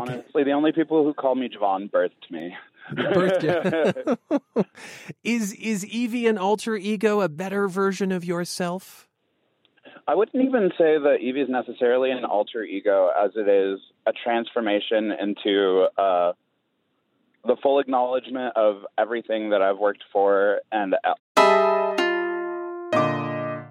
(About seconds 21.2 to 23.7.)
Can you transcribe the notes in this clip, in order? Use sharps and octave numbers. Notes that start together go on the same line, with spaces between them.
G3 G#4 D#5 E5 A5 B5
F4
A#2 D3 D#5 D6